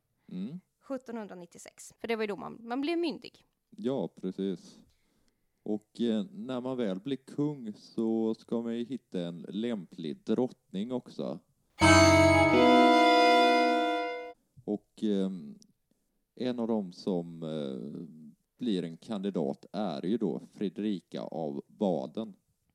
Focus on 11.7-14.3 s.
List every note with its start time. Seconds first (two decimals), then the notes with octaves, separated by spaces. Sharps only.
11.81 F#2 C#3 D#4 E4 G#4 C#7
12.53 B3 F#4 B4 F5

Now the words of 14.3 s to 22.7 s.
Och eh, en av dem som eh, blir en kandidat är ju då Fredrika av Baden.